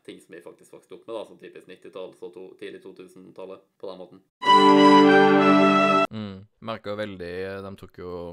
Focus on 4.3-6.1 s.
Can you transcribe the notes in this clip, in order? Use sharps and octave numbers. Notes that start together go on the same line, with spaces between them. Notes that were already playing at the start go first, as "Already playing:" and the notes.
D3 G3 D4 B5
B5
G5
E5